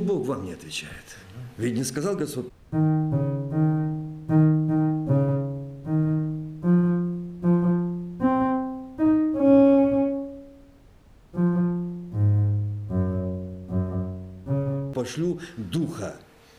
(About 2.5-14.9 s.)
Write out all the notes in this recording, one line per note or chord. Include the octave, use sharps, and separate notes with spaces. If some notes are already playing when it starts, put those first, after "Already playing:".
D#3
C#3
D#3
D#3
D#3
C#3
D#3
F3
F3
C4
D#4
C#4
F3
G#2
F#2
F#2
C#3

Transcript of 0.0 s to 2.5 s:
Бог вам не отвечает? Ведь не сказал Господь,